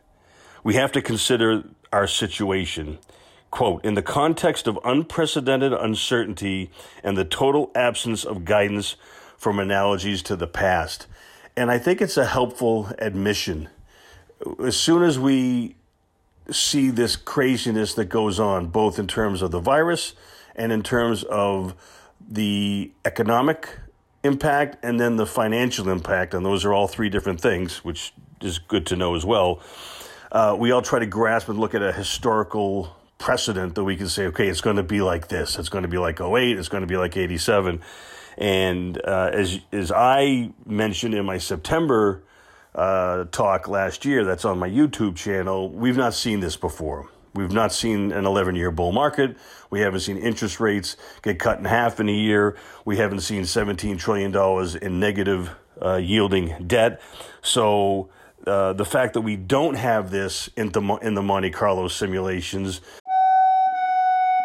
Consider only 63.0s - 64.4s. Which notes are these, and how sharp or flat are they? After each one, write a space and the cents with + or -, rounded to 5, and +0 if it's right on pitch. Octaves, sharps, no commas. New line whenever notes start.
F#5 +35
F#5 +5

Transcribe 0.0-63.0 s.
we have to consider our situation. Quote, in the context of unprecedented uncertainty and the total absence of guidance from analogies to the past. And I think it's a helpful admission. As soon as we see this craziness that goes on, both in terms of the virus and in terms of the economic impact and then the financial impact. And those are all three different things, which is good to know as well. Uh, we all try to grasp and look at a historical precedent that we can say, okay, it's going to be like this. It's going to be like 08. It's going to be like 87. And uh, as, as I mentioned in my September uh, talk last year, that's on my YouTube channel, we've not seen this before. We've not seen an 11 year bull market. We haven't seen interest rates get cut in half in a year. We haven't seen $17 trillion in negative uh, yielding debt. So, uh, the fact that we don't have this in the, in the Monte Carlo simulations